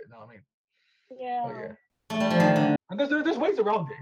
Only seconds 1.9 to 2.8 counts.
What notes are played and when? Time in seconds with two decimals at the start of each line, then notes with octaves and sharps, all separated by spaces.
2.10 A3
2.20 G3
2.30 F3
2.40 D#3
2.56 D3